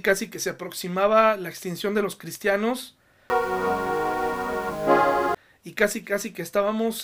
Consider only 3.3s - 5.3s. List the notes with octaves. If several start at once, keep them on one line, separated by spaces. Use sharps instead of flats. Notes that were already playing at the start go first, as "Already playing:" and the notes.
Already playing: B3 F#4 A#4
F#2
G#3
D#3
B3
F#2
G#3
D#3
C#4 F4 G#4
F#2